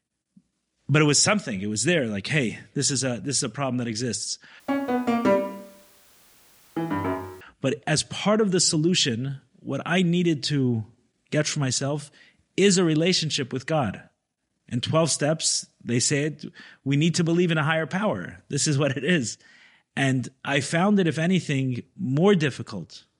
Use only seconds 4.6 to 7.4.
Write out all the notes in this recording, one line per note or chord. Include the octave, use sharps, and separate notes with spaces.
C#4
B3
A#3
G3
E3
G2
F#2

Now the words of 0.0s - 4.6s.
But it was something. It was there, like, hey, this is a this is a problem that exists.